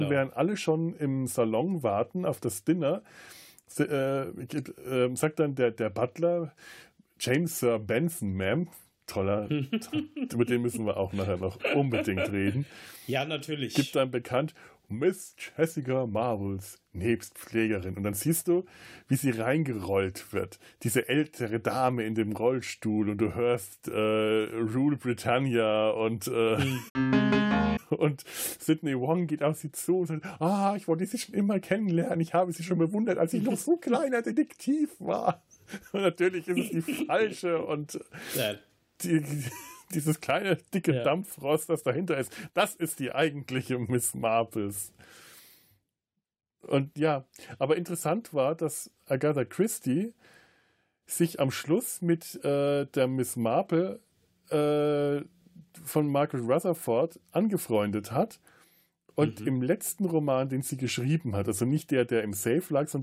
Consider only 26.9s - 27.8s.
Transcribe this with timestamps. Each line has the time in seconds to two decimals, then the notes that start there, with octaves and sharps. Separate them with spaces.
26.95 C3
27.13 G#3
27.32 G#3
27.51 D#2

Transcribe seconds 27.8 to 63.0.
und Sidney Wong geht auf sie zu und sagt, ah, ich wollte sie schon immer kennenlernen. Ich habe sie schon bewundert, als ich noch so kleiner Detektiv war. Und natürlich ist es die falsche und ja. die, dieses kleine, dicke ja. Dampfrost, das dahinter ist, das ist die eigentliche Miss Marples. Und ja, aber interessant war, dass Agatha Christie sich am Schluss mit äh, der Miss Marple äh, von Margaret Rutherford angefreundet hat. Und mhm. im letzten Roman, den sie geschrieben hat, also nicht der, der im Safe lag, sondern